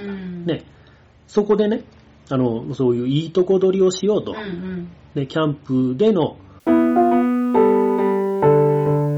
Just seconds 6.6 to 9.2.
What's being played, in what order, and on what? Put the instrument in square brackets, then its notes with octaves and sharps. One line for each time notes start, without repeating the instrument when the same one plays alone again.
[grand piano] B3 [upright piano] E4
[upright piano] F4
[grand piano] B3
[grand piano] G3 [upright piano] A4
[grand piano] G3
[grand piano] D3 [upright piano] A4
[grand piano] D3